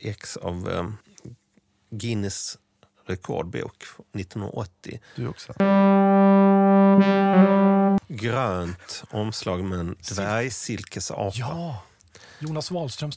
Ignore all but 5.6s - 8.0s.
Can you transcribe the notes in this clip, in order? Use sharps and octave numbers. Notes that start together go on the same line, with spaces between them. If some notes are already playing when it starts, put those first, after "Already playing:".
Already playing: G3
G3
F#3
G3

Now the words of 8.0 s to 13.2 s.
Grönt omslag med en dvärgsilkesapa. Ja, Jonas Wahlströms